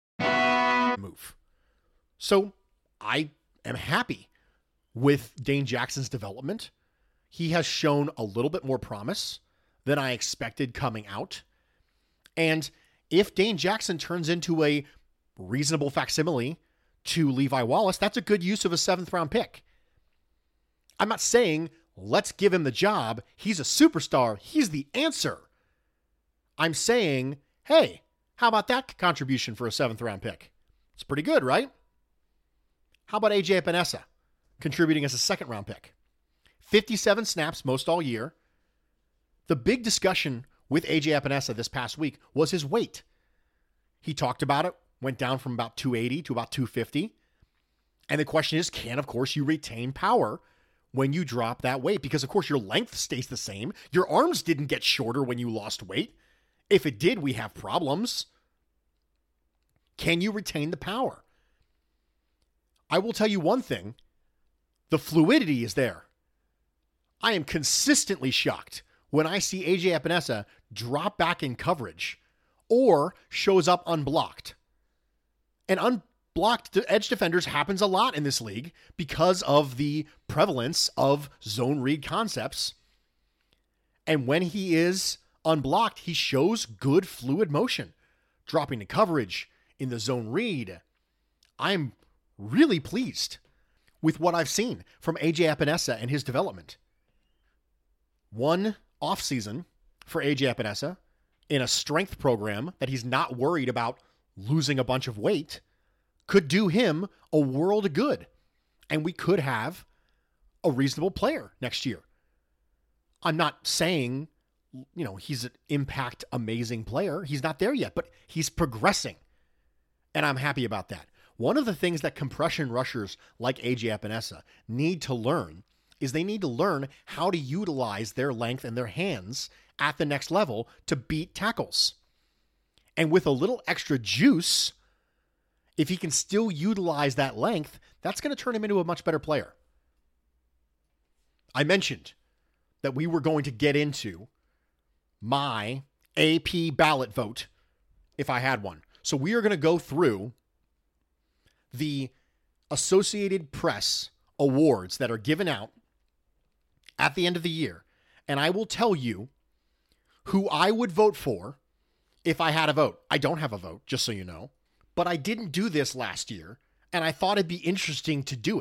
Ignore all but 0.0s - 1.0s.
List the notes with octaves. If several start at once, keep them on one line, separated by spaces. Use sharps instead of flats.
B3 F#4 E5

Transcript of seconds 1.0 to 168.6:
to move. So I am happy with Dane Jackson's development. He has shown a little bit more promise than I expected coming out. And if Dane Jackson turns into a reasonable facsimile to Levi Wallace, that's a good use of a seventh round pick. I'm not saying let's give him the job. He's a superstar. He's the answer. I'm saying, hey, how about that contribution for a seventh round pick? It's pretty good, right? How about AJ Epenesa contributing as a second round pick? 57 snaps most all year. The big discussion with AJ Epenesa this past week was his weight. He talked about it, went down from about 280 to about 250. And the question is can, of course, you retain power when you drop that weight? Because, of course, your length stays the same. Your arms didn't get shorter when you lost weight. If it did, we have problems. Can you retain the power? I will tell you one thing the fluidity is there. I am consistently shocked when I see AJ Epenesa drop back in coverage or shows up unblocked. And unblocked edge defenders happens a lot in this league because of the prevalence of zone read concepts. And when he is unblocked, he shows good fluid motion, dropping to coverage in the zone read. I'm really pleased with what I've seen from AJ Epenesa and his development. One offseason for AJ Epenesa in a strength program that he's not worried about losing a bunch of weight could do him a world of good. And we could have a reasonable player next year. I'm not saying, you know, he's an impact amazing player. He's not there yet, but he's progressing. And I'm happy about that. One of the things that compression rushers like AJ Epenesa need to learn is they need to learn how to utilize their length and their hands at the next level to beat tackles. And with a little extra juice, if he can still utilize that length, that's going to turn him into a much better player. I mentioned that we were going to get into my AP ballot vote if I had one. So we are going to go through the Associated Press awards that are given out at the end of the year, and I will tell you who I would vote for if I had a vote. I don't have a vote, just so you know. But I didn't do this last year, and I thought it'd be interesting to do